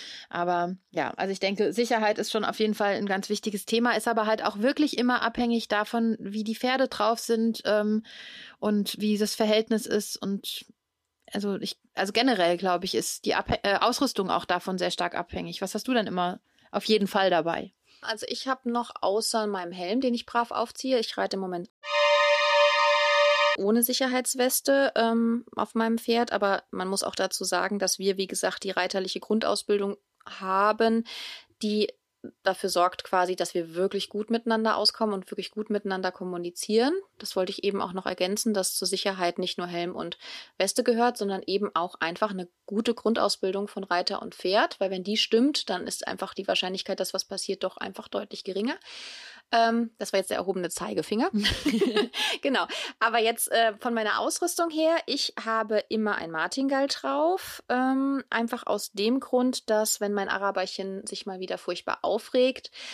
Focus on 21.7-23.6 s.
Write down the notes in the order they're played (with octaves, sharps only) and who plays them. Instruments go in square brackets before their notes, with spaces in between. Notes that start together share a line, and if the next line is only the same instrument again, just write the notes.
[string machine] D5 A#5 C6 D#6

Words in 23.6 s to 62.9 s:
ohne Sicherheitsweste ähm, auf meinem Pferd, aber man muss auch dazu sagen, dass wir, wie gesagt, die reiterliche Grundausbildung haben, die dafür sorgt quasi, dass wir wirklich gut miteinander auskommen und wirklich gut miteinander kommunizieren. Das wollte ich eben auch noch ergänzen, dass zur Sicherheit nicht nur Helm und Weste gehört, sondern eben auch einfach eine gute Grundausbildung von Reiter und Pferd, weil wenn die stimmt, dann ist einfach die Wahrscheinlichkeit, dass was passiert, doch einfach deutlich geringer. Ähm, das war jetzt der erhobene Zeigefinger. genau. Aber jetzt äh, von meiner Ausrüstung her, ich habe immer ein Martingall drauf. Ähm, einfach aus dem Grund, dass wenn mein Araberchen sich mal wieder furchtbar aufregt,